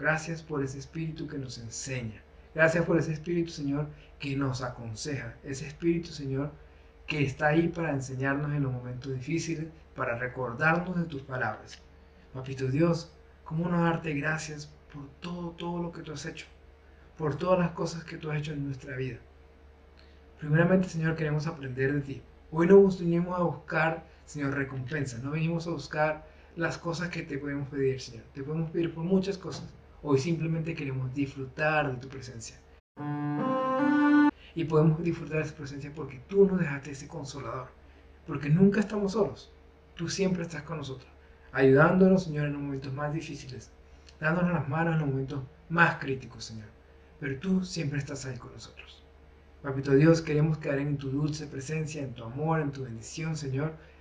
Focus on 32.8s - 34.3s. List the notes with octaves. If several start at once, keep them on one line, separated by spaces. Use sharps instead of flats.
D3
C4
D4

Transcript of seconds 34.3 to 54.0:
Y podemos disfrutar de esa presencia porque tú nos dejaste ese consolador porque nunca estamos solos. Tú siempre estás con nosotros, ayudándonos, Señor, en los momentos más difíciles, dándonos las manos en los momentos más críticos, Señor. Pero tú siempre estás ahí con nosotros. Papito Dios, queremos quedar en tu dulce presencia, en tu amor, en tu bendición, Señor,